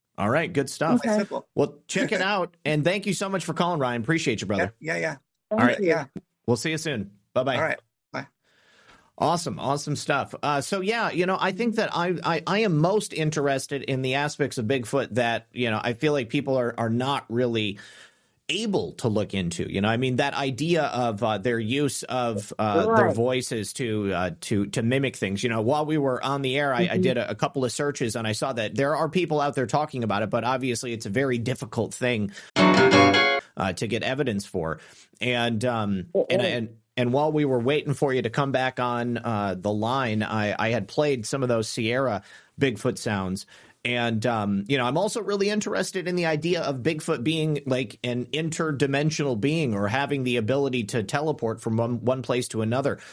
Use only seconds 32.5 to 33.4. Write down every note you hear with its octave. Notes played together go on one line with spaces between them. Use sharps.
E2 D3 E3 F#3 D#4
F2 C3
G2 B2 C4 C#5 F5 G#5
F4 G#4 C#5 F#5